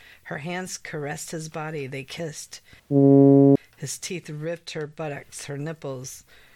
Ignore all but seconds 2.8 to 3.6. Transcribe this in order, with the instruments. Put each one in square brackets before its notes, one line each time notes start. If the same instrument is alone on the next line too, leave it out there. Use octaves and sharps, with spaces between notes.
[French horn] C#3